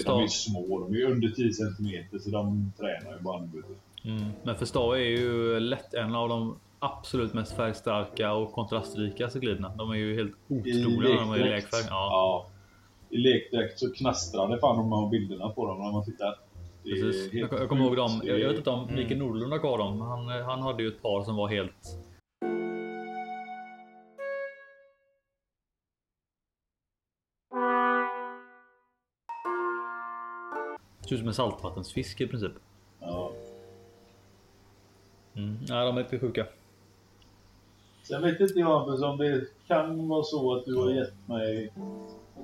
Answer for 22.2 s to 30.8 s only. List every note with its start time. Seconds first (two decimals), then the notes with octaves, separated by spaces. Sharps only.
22.42 F3 A3 F#5
24.18 C#5
27.53 B3 G4
29.29 A#5
29.45 A#3 F4
30.52 D4 A4